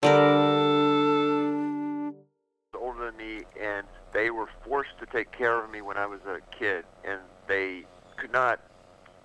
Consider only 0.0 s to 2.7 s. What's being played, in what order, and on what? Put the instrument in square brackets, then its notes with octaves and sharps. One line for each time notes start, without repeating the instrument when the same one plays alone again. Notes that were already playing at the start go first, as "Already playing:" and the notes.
[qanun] D3 G3 A#4 [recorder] D4 [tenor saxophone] A4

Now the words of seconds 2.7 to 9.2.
older than me, and they were forced to take care of me when I was a kid, and they could not